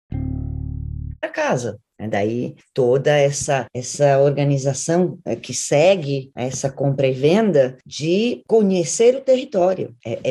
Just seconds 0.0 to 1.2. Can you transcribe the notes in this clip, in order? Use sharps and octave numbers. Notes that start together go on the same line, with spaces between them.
D1 C4